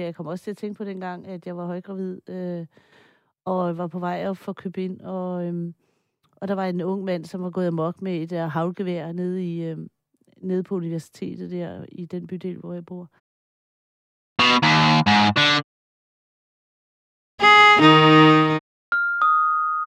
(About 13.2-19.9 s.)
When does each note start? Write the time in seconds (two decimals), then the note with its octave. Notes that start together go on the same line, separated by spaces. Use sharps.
14.40 B2
14.63 D#2
15.08 G#2
15.38 D3
17.41 G#4
17.78 D#3 D#4
18.92 F6
19.22 D#6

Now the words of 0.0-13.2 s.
Jeg kom også til at tænke på dengang, at jeg var højgravid øh, og var på vej op for at købe ind. Og, øh, og der var en ung mand, som var gået amok med et uh, havlgevær nede, i, øh, nede på universitetet der, i den bydel, hvor jeg bor.